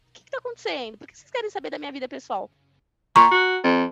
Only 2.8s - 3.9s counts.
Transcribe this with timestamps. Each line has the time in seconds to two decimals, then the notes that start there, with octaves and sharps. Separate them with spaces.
3.16 A#2 A#5 C#6
3.31 F#4
3.64 F2